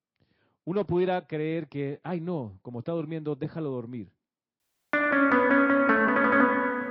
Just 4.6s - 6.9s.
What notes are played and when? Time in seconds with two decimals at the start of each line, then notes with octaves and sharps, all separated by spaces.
4.93 D4
5.12 C#4
5.32 B3
5.51 C#4
5.70 C#4
5.89 A3
6.08 B3
6.16 C#4
6.24 B3
6.32 C#4
6.40 B3